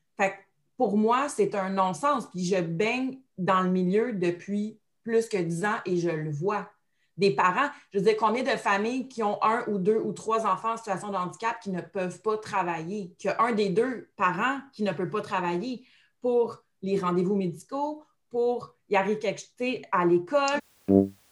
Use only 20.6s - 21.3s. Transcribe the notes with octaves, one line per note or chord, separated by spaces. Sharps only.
G2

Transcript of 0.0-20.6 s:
Fait pour moi, c'est un non-sens. Puis je baigne dans le milieu depuis plus que dix ans et je le vois. Des parents, je veux dire, combien de familles qui ont un ou deux ou trois enfants en situation de handicap qui ne peuvent pas travailler, qui a un des deux parents qui ne peut pas travailler pour les rendez-vous médicaux, pour il arrive quelque chose à l'école.